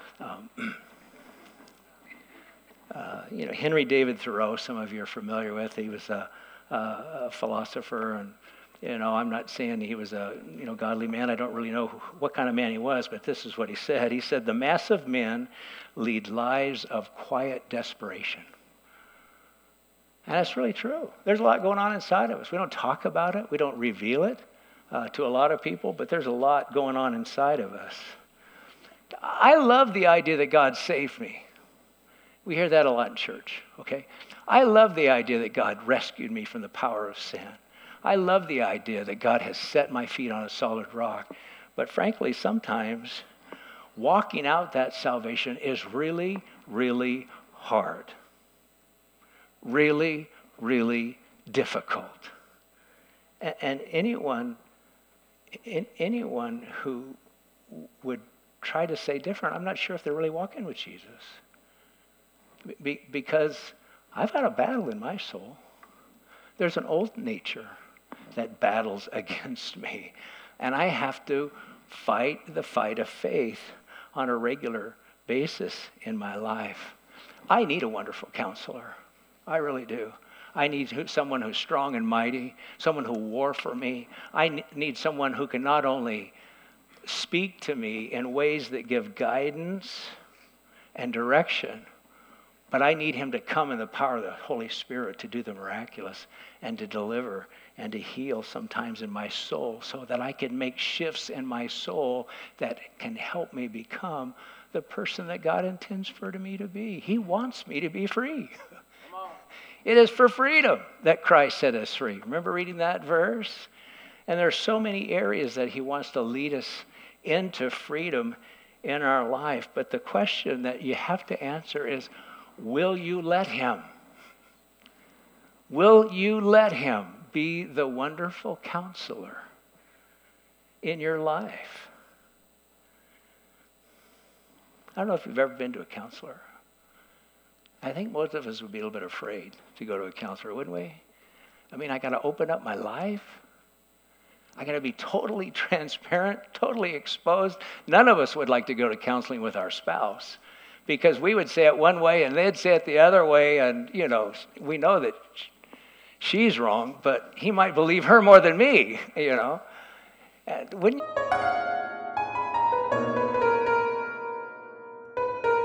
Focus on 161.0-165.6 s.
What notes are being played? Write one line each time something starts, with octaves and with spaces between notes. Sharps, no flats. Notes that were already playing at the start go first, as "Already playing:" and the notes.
Already playing: D#5
C#5
F#5
F5
G#5
B5
A#5
B4
B2 A#3 D#4 C#5
B4
B4
A#4
A#4
B4
A#4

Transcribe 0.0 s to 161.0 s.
Um, uh, you know, Henry David Thoreau, some of you are familiar with. He was a, a, a philosopher, and you know, I'm not saying he was a you know godly man. I don't really know what kind of man he was, but this is what he said. He said, "The mass of men lead lives of quiet desperation." And that's really true. There's a lot going on inside of us. We don't talk about it. We don't reveal it uh, to a lot of people, but there's a lot going on inside of us. I love the idea that God saved me. We hear that a lot in church, okay? I love the idea that God rescued me from the power of sin. I love the idea that God has set my feet on a solid rock. But frankly, sometimes walking out that salvation is really, really hard. Really, really difficult. And anyone, anyone who would try to say different, I'm not sure if they're really walking with Jesus. Be, because I've got a battle in my soul. There's an old nature that battles against me. And I have to fight the fight of faith on a regular basis in my life. I need a wonderful counselor. I really do. I need someone who's strong and mighty, someone who war for me. I need someone who can not only speak to me in ways that give guidance and direction, but I need him to come in the power of the Holy Spirit to do the miraculous and to deliver and to heal sometimes in my soul so that I can make shifts in my soul that can help me become the person that God intends for me to be. He wants me to be free. It is for freedom that Christ set us free. Remember reading that verse? And there are so many areas that he wants to lead us into freedom in our life. But the question that you have to answer is will you let him? Will you let him be the wonderful counselor in your life? I don't know if you've ever been to a counselor. I think most of us would be a little bit afraid to go to a counselor, wouldn't we? I mean, I got to open up my life. I got to be totally transparent, totally exposed. None of us would like to go to counseling with our spouse because we would say it one way and they'd say it the other way. And, you know, we know that she's wrong, but he might believe her more than me, you know. And wouldn't